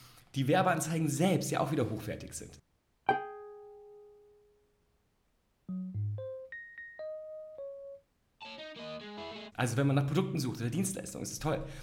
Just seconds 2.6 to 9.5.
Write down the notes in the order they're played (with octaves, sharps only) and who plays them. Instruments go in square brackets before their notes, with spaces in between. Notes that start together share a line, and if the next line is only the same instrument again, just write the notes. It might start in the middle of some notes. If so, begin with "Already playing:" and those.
[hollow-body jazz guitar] G#4 G5
[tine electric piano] F#3
G#2
C5
A#6
A#6
D#5
C#5
[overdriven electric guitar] C#5 A5
D#4
A#3 D#5
G#3
E4 G#4
A3 G#4